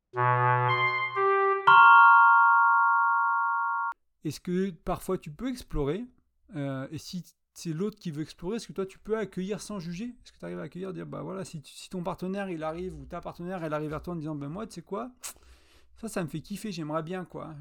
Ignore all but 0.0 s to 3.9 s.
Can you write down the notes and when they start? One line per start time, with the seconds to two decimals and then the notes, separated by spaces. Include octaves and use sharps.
0.15 B2
0.69 C6
1.16 G4
1.67 A#5 C6 C#6 F6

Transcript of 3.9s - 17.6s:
Est-ce que parfois tu peux explorer? Euh, Et si c'est l'autre qui veut explorer, est-ce que toi tu peux accueillir sans juger? Est-ce que tu arrives à accueillir, dire bah voilà, si, si, ton partenaire il arrive ou ta partenaire elle arrive vers toi en disant ben moi tu sais quoi? Ça, ça me fait kiffer, j'aimerais bien, quoi.